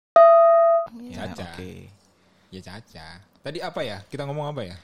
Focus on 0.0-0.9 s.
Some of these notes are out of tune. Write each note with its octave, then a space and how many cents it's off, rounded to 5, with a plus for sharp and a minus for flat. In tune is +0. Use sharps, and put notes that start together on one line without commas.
E5 +25 D#6 +0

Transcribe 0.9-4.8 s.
gitu. Ya, Caca. oke. Ya Caca. Tadi apa ya? Kita ngomong apa ya?